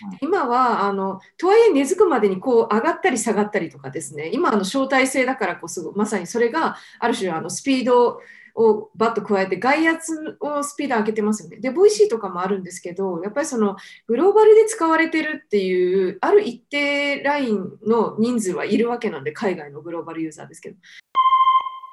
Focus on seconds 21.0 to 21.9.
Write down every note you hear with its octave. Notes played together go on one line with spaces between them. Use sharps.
C6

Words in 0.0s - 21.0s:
今は、あの、とはいえ根付くまでにこう上がったり下がったりとかですね、今、あの、招待制だからこそ、まさにそれがある種、あの、スピードをバッと加えて、外圧をスピード上げてますよね。で、ボイシーとかもあるんですけど、やっぱりその、グローバルで使われてるっていう、ある一定ラインの人数はいるわけなんで、海外のグローバルユーザーですけど。